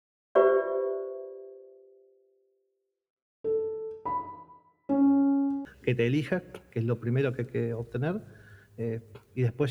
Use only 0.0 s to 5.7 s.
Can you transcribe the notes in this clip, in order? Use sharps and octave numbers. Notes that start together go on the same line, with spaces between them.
F4 G4 B4 C5 D5 E5
A4
B5
C#4